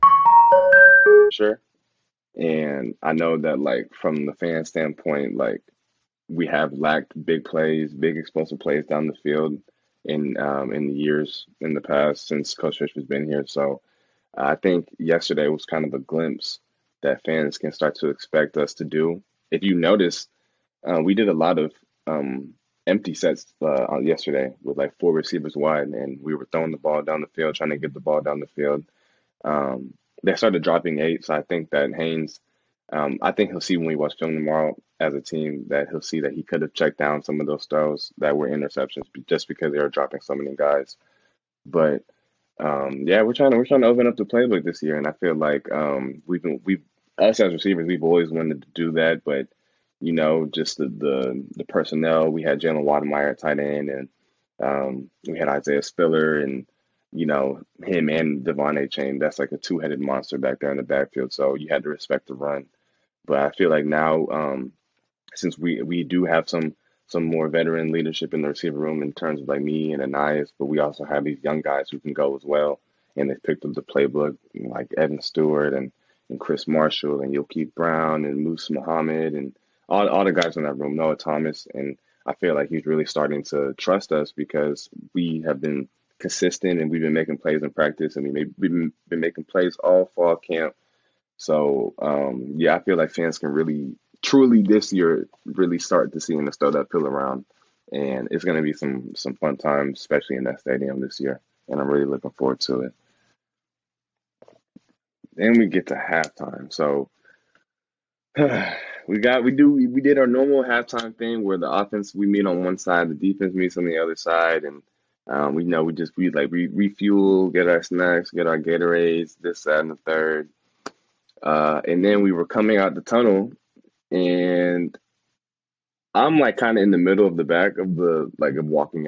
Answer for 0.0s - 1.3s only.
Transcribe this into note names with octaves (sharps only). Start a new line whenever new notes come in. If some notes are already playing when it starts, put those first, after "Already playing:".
C#6
A#5
C#5
G6
G#4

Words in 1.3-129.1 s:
sure. And I know that like from the fan standpoint, like we have lacked big plays, big explosive plays down the field in um, in the years in the past since Coach Fish has been here. So I think yesterday was kind of a glimpse that fans can start to expect us to do. If you notice, uh, we did a lot of um, empty sets uh, yesterday with like four receivers wide, and we were throwing the ball down the field, trying to get the ball down the field. Um, they started dropping eight, so I think that Haynes um, I think he'll see when we watch film tomorrow as a team that he'll see that he could have checked down some of those throws that were interceptions just because they were dropping so many guys. But um, yeah, we're trying to we're trying to open up the playbook this year, and I feel like um, we've been we've us as receivers we've always wanted to do that, but you know just the the, the personnel we had Jalen Wydermyer tight end, and um, we had Isaiah Spiller and you know, him and De'Von Achane, that's like a two headed monster back there in the backfield. So you had to respect the run. But I feel like now, um, since we we do have some some more veteran leadership in the receiver room in terms of like me and Ainias, but we also have these young guys who can go as well. And they picked up the playbook, like Evan Stewart and, and Chris Marshall and Yulkeith Brown and Moose Muhammad and all, all the guys in that room, Noah Thomas. And I feel like he's really starting to trust us because we have been consistent and we've been making plays in practice and we may, we've been, been making plays all fall camp so um, yeah, I feel like fans can really, truly this year, really start to seeing us throw that pill around, and it's going to be some some fun times, especially in that stadium this year. And I'm really looking forward to it. Then we get to halftime, so we got we do we, we did our normal halftime thing where the offense we meet on one side, the defense meets on the other side, and um, we know we just we like we refuel, get our snacks, get our Gatorades, this, that, and the third uh, and then we were coming out the tunnel, and I'm like kind of in the middle of the back of the like of walking